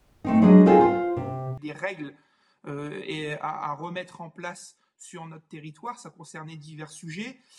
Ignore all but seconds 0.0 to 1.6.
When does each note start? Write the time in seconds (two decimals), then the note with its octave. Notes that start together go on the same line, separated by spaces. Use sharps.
0.24 A3 C4 D#4
0.42 F#3 G#3 D4 G#4 C5 D#5
0.66 C4 D#4 F4 G#4 A4 C5
0.79 F4 C5
1.17 C3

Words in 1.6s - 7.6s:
des règles à, remettre en place sur notre territoire. Ça concernait divers sujets.